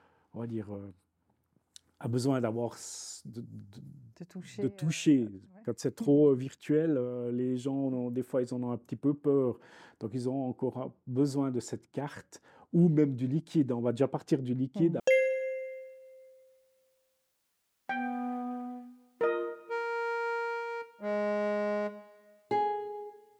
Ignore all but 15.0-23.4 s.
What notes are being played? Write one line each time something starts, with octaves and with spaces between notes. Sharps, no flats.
C5 C7
B3 G5
F4 A#4 D#5
A#4
G#3
G#4